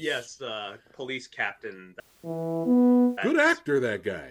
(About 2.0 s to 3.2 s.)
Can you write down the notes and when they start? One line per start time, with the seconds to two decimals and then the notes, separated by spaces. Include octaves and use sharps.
2.25 E3
2.66 B3